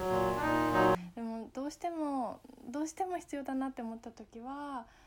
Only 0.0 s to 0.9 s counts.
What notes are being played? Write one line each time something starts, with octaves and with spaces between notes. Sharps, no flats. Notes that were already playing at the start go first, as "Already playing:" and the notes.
Already playing: F#3
A#2
D4
A#2 D#4
F#3 D#4